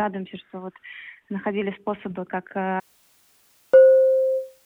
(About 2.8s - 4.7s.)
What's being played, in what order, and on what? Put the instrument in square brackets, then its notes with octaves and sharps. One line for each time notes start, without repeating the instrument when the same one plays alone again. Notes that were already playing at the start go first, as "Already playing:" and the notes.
[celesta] C5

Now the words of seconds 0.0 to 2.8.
радуемся, что вот находили способы, как э,